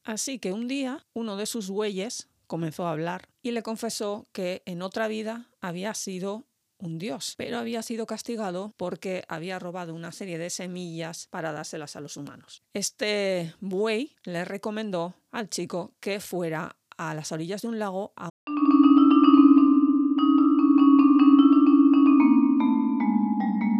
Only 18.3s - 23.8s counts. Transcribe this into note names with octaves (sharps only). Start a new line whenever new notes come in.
D4
C#4 D#4
D4
C#4 D#4
C#4 D#4
D4 E4
D4 E4
C#4 D#4
C#4
C4 D4
C4 D4
C#4 D#4
D4 E4
C#4 D#4
C#4 D#4
C4 D4
C#4 D#4
D4 E4
D4 E4
C#4 D#4
C#4 D#4
C4 D4
A#3 C4
A3 B3
G#3 A#3
G3 A3
G#3 A#3